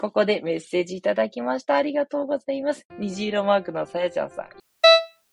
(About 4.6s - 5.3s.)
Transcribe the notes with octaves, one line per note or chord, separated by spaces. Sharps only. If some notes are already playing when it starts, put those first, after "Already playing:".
E5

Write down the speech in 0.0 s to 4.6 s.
ここでメッセージいただきました。ありがとうございます。虹色マークのさやちゃんさん。